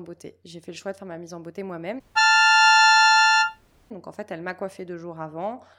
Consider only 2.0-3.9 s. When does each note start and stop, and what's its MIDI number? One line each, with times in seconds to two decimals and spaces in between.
2.17 3.41 81
2.17 3.41 89